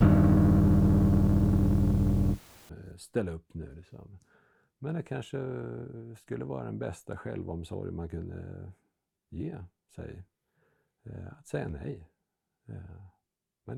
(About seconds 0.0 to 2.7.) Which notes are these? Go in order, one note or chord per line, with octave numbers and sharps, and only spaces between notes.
E1 G2 D#3